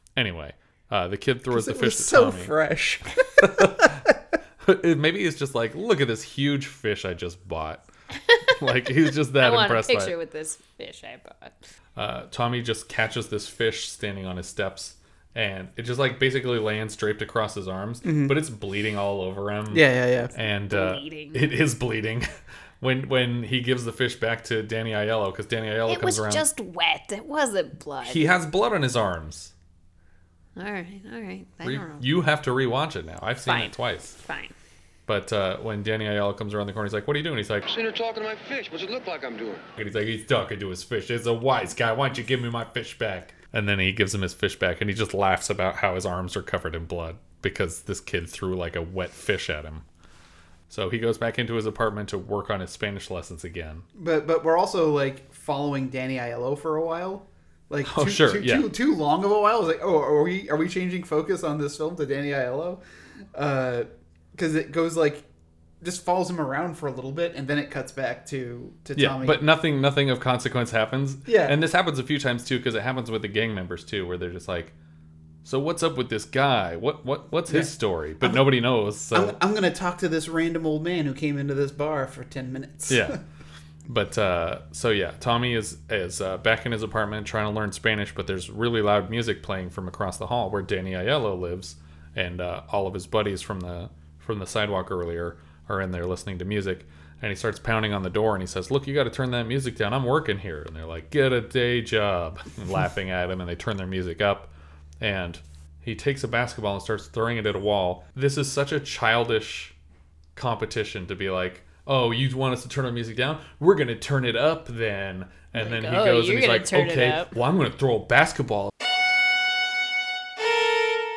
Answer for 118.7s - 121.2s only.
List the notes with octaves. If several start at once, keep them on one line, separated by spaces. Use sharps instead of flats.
F#5
A4 A#4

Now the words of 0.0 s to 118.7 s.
anyway, uh, the kid throws the it fish was to so Tommy. fresh. Maybe he's just like, look at this huge fish I just bought. like he's just I that want impressed by picture it. with this fish I bought. Uh, Tommy just catches this fish standing on his steps. And it just like basically lands draped across his arms, but it's bleeding all over him. Mm-hmm. Yeah, yeah, yeah. and uh, it is bleeding when when he gives the fish back to Danny Aiello because Danny Aiello It comes was around. just wet. It wasn't blood. he has blood on his arms. All right, all right. I Re- don't know. you have to rewatch it now. I've seen Fine. it twice. Fine. But uh, when Danny Aiello comes around the corner, he's like, "What are you doing?" He's like, Sitting here talking to my fish. What's it look like I'm doing? and he's like, he's talking to his fish. It's a wise guy. Why don't you give me my fish back? And then he gives him his fish back, and he just laughs about how his arms are covered in blood because this kid threw like a wet fish at him. So he goes back into his apartment to work on his Spanish lessons again. But but we're also like following Danny Aiello for a while. Like Oh, too, sure, too, yeah. too, too long of a while. I was like, oh, are we are we changing focus on this film to Danny Aiello? Uh, because it goes like just follows him around for a little bit, and then it cuts back to to Yeah, Tommy. but nothing nothing of consequence happens. Yeah. And this happens a few times too because it happens with the gang members too where they're just like so what's up with this guy? What what what's his story? But nobody knows. So I'm, I'm gonna talk to this random old man who came into this bar for ten minutes. yeah. But uh, so yeah, Tommy is is uh, back in his apartment trying to learn Spanish, but there's really loud music playing from across the hall where Danny Aiello lives, and uh, all of his buddies from the from the sidewalk earlier are in there listening to music. And he starts pounding on the door, and he says, "Look, you got to turn that music down. I'm working here." And they're like, "Get a day job," laughing at him, and they turn their music up, and he takes a basketball and starts throwing it at a wall. This is such a childish competition to be like, oh, you want us to turn our music down? We're gonna turn it up then. And then he oh, goes and he's like, okay, well, I'm gonna throw a basketball